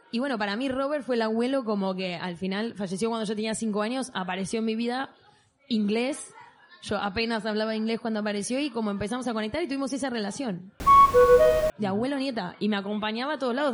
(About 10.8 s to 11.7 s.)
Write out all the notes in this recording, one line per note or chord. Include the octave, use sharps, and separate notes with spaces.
C#6
B4
B4
D#5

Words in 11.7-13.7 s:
de abuelo-nieta. Y me acompañaba a todos lados.